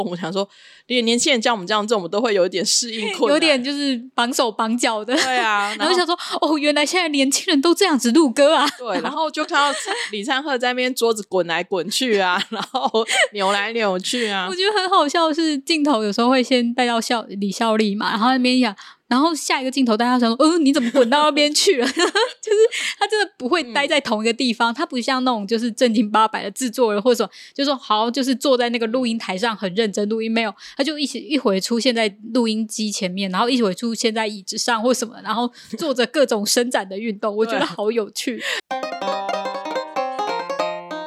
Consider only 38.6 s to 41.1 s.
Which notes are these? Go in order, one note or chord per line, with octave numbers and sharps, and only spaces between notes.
C4 G5
D#5
F5
G3
C#5
D#5
F5
G3 D#5
C5
C#5
D#4
A#4
C5
C4 C#5
G#4
F3 A#4
C5
C#5
F3 D#5
D#4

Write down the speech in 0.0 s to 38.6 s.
我想说，连年轻人像我们这样做，我们都会有一点适应困难，有点就是绑手绑脚的。对啊， 然后想说，哦，原来现在年轻人都这样子录歌啊。对， 然后就看到李灿赫在那边桌子滚来滚去啊，然后扭来扭去啊。我觉得很好笑，是镜头有时候会先带到笑李孝利嘛，然后那边讲。然后下一个镜头，大家想说，呃，你怎么滚到那边去了？就是他真的不会待在同一个地方，他不像那种就是正经八百的制作人，或者说就说好，就是坐在那个录音台上很认真录音，没有，他就一起一会出现在录音机前面，然后一会出现在椅子上或什么，然后做着各种伸展的运动，我觉得好有趣，